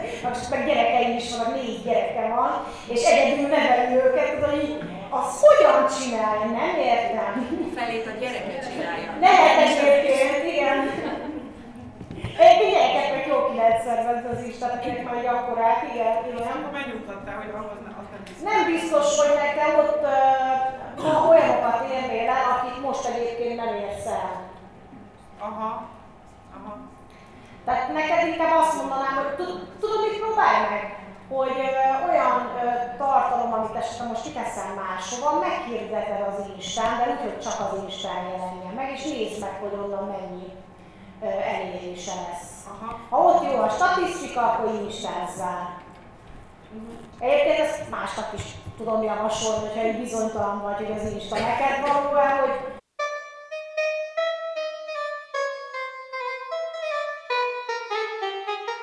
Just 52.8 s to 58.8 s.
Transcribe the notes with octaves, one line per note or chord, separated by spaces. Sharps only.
D5
D#5
D#5
E5
D#5
D#5
D5
C#5
C5
C5
B4
C5
E5
E5
D#5
D5
B4
A#4
G#4
A4
G4
G#4
A#4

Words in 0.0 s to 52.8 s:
Most meg gyerekeim is vannak, négy gyereke van, és egyedül neveli őket, tudod, hogy azt hogyan csinálja, nem értem. Felét a gyereke csinálja. Lehet egyébként, igen. Egyébként gyerekeknek jó ki lehet szervezni az Instát, akinek már egy akkorát, igen, igen. akkor megnyugtattál, hogy ahhoz ne, azt nem biztos. Nem biztos, hogy nekem ott uh, olyanokat érnél el, akik most egyébként nem érsz el. Aha. Aha. Tehát neked inkább azt mondanám, hogy tud- tudod, mit próbálj meg? Hogy ö, olyan ö, tartalom, amit esetleg most kiteszem máshova, meghirdeted az Instán, de úgy, hogy csak az Instán jelenjen meg, és nézd meg, hogy onnan mennyi elérése lesz. Aha. Ha ott jó a statisztika, akkor instázzál. Egyébként ezt másnak is tudom javasolni, hogyha egy bizonytalan vagy, hogy az Insta neked való hogy,